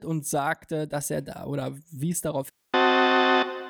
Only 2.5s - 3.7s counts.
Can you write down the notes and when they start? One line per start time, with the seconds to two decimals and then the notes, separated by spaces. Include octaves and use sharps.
2.74 C4 F#4 D#5 A5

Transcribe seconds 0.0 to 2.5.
und sagte, dass er da oder wies darauf